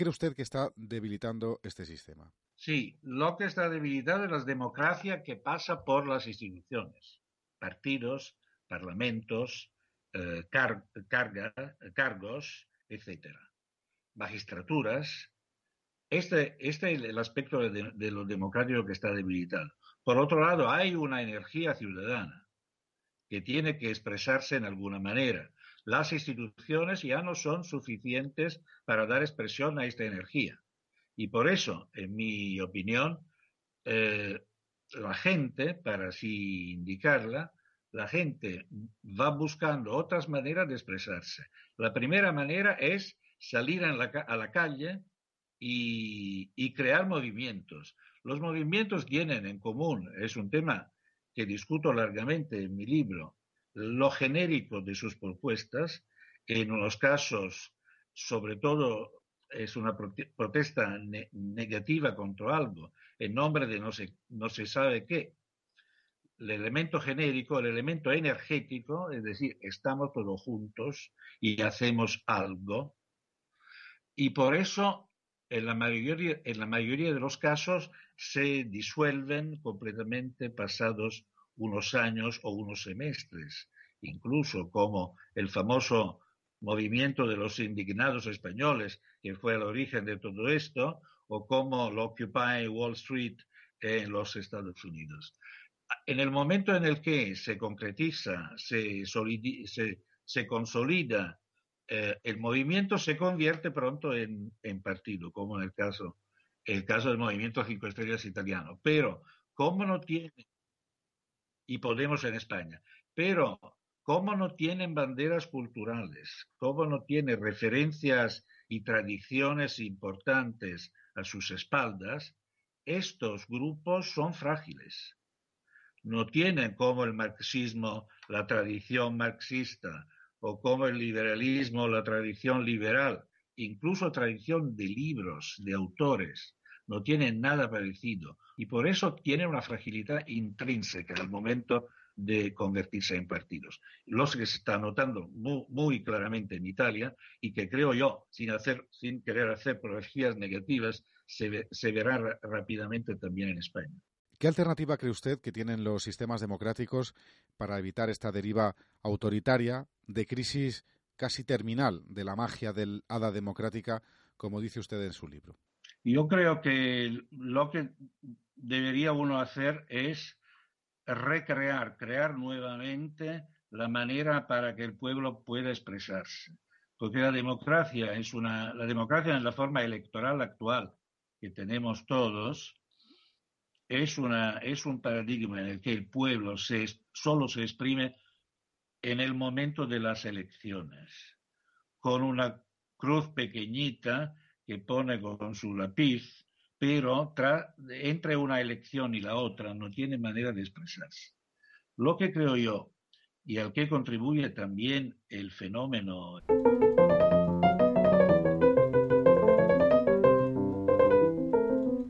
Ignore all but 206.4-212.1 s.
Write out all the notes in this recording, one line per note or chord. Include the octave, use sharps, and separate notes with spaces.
C4 A4
B3 A#4
B3 A4
F3 C5
D5
F3
D#5
F2 D#5
F2
F#3 F5
B3 D#5
F#3 E5
D#5
F#3 D5
C#5
E2 D5
E2 C#5
C4 B4
C3 C5
C3 B4
C3 B4
F3 C5
C5
A3
C5
F3 C#5
C#5
C4
D5
B3 D#5
G3 C#5
C3 C5
C3
G2
G2
G2 C5
C5
G2
B4
E3
C4
A3 A#4
C4
B3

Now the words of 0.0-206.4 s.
cree usted que está debilitando este sistema? Sí, lo que está debilitado es la democracia que pasa por las instituciones, partidos, parlamentos, eh, cargos, etcétera, magistraturas. Este, este es el aspecto de, de lo democrático que está debilitado. Por otro lado, hay una energía ciudadana que tiene que expresarse en alguna manera. Las instituciones ya no son suficientes para dar expresión a esta energía. Y por eso, en mi opinión, eh, la gente, para así indicarla, la gente va buscando otras maneras de expresarse. La primera manera es salir a la, calle y, y, crear movimientos. Los movimientos tienen en común, es un tema que discuto largamente en mi libro, lo genérico de sus propuestas, que en unos casos, sobre todo, es una protesta negativa contra algo, en nombre de no se, no se sabe qué. El elemento genérico, el elemento energético, es decir, estamos todos juntos y hacemos algo. Y por eso, en la mayoría, en la mayoría de los casos, se disuelven completamente pasados unos años o unos semestres, incluso como el famoso movimiento de los indignados españoles, que fue el origen de todo esto, o como el Occupy Wall Street en los Estados Unidos. En el momento en el que se concretiza, se, se, se consolida eh, el movimiento, se convierte pronto en, en, partido, como en el caso, el caso del movimiento Cinco Estrellas italiano. Pero, ¿cómo no tiene, y Podemos en España, pero cómo no tienen banderas culturales, cómo no tiene referencias y tradiciones importantes a sus espaldas, estos grupos son frágiles. No tienen como el marxismo la tradición marxista o como el liberalismo la tradición liberal, incluso tradición de libros, de autores. No tienen nada parecido y por eso tienen una fragilidad intrínseca al momento de convertirse en partidos. Los que se está notando muy, claramente en Italia y que creo yo, sin, hacer, sin querer hacer profecías negativas, se, se verá rápidamente también en España. ¿Qué alternativa cree usted que tienen los sistemas democráticos para evitar esta deriva autoritaria de crisis casi terminal de la magia del hada democrática, como dice usted en su libro? Yo creo que lo que debería uno hacer es recrear, crear nuevamente la manera para que el pueblo pueda expresarse. Porque la democracia es una, la democracia en la forma electoral actual que tenemos todos, es, una, es un paradigma en el que el pueblo se, solo se exprime en el momento de las elecciones, con una cruz pequeñita que pone con su lápiz pero entre una elección y la otra no tiene manera de expresarse. Lo que creo yo, y al que contribuye también el fenómeno